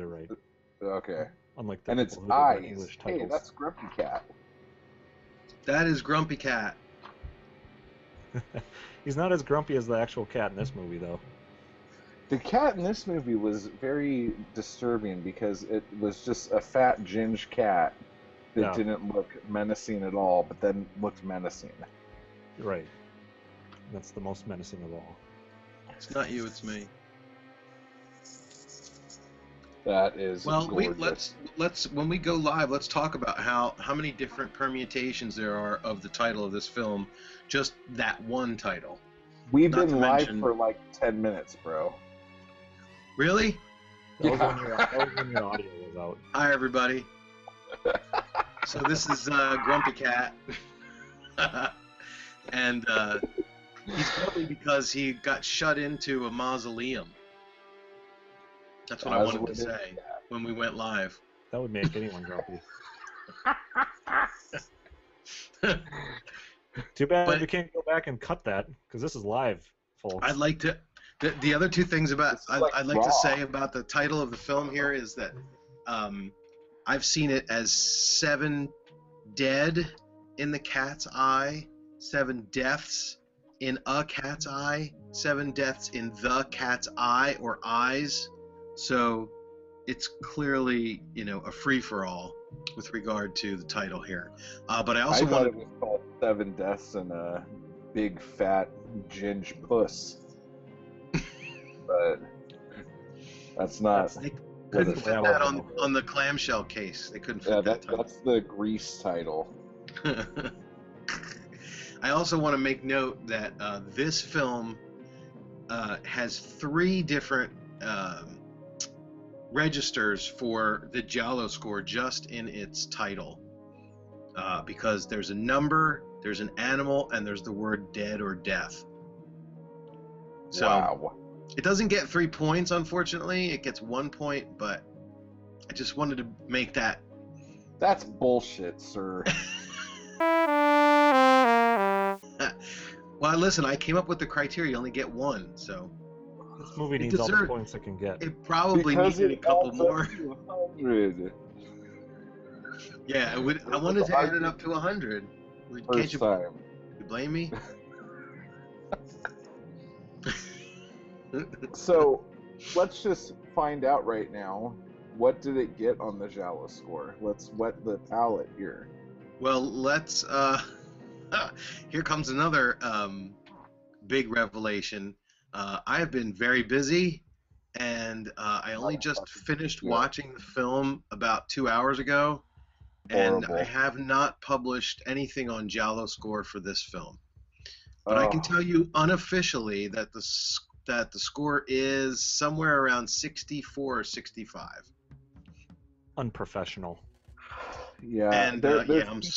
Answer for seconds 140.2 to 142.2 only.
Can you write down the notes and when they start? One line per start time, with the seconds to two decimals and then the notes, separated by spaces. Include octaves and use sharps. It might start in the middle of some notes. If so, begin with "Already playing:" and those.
Already playing: E4
140.47 D4
141.12 C4
141.44 A#3
141.77 G3